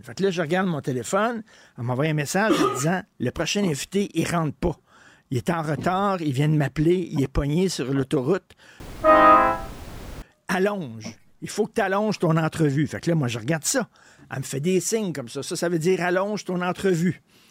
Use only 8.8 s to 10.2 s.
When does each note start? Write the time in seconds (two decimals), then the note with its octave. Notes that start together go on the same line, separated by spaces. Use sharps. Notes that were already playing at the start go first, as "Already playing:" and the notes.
9.04 G#3 C4 D#4 E4 D#5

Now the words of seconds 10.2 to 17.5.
Allonge. Il faut que tu allonges ton entrevue. Fait que là, moi, je regarde ça. Elle me fait des signes comme ça. Ça, ça veut dire allonge ton entrevue.